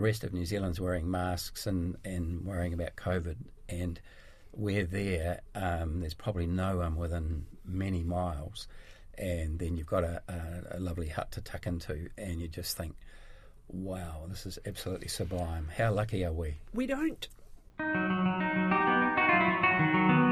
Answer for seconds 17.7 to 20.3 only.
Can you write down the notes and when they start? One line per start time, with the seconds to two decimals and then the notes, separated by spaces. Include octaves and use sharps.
17.79 D#4
17.95 F#3
18.10 F#3
18.26 F#3
18.40 D#4
18.56 F#3
18.71 D#4 G4
18.87 B3
19.02 D#4
19.17 D#4 F#4
19.29 F4
19.33 F#3
19.41 E4
19.48 F#3
19.63 F#3 F#4
19.79 D#3
19.94 F#3
20.09 B3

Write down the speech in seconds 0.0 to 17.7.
rest of New Zealand's wearing masks and, and worrying about COVID, and we're there. Um, there's probably no one within many miles, and then you've got a, a, a lovely hut to tuck into, and you just think, "Wow, this is absolutely sublime. How lucky are we?" we don't